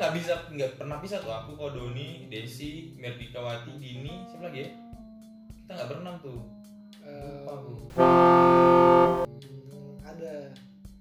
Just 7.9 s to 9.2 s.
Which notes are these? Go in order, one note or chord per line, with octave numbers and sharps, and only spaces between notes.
C3 F3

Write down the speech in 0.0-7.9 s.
nggak bisa nggak pernah bisa tuh. Aku Kodoni Desi Merdikawati Dini siapa lagi ya? Kita nggak berenang tuh. Lupa aku.